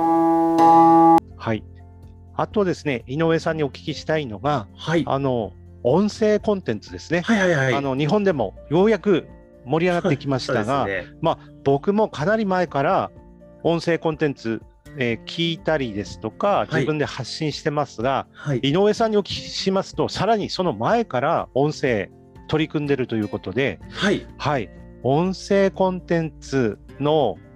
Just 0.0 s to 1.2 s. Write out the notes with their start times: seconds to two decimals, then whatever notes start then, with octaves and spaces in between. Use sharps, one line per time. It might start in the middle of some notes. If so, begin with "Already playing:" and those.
Already playing: E3
0.58 E3